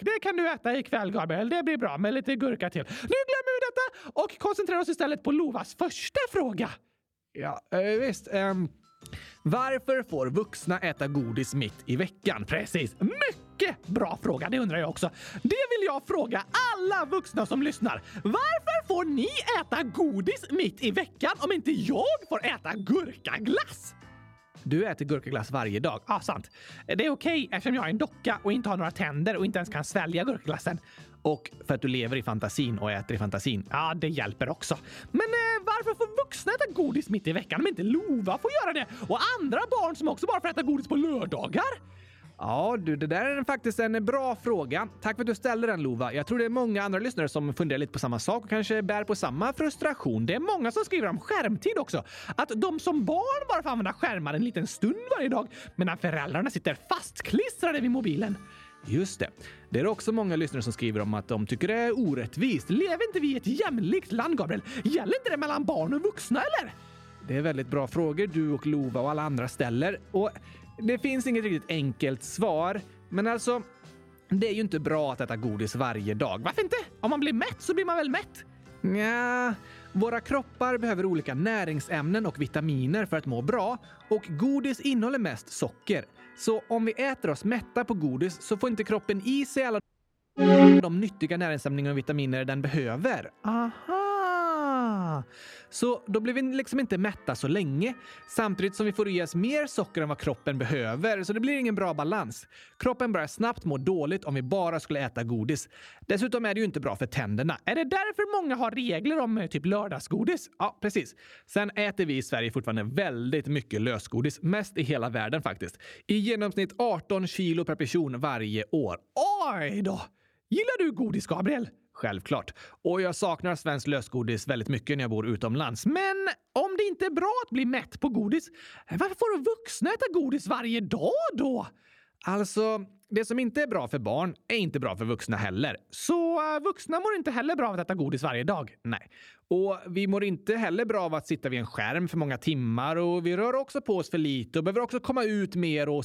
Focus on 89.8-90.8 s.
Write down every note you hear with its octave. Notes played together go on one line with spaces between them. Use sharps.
F#3 C#4 G#4